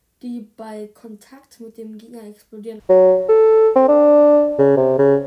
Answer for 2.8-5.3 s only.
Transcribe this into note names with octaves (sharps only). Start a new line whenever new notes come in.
F#3
A4
C4
D4
C#3
C3
C#3